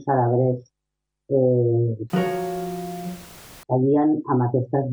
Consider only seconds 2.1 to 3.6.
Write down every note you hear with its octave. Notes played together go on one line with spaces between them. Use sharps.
F3 F#4 A#4 C#5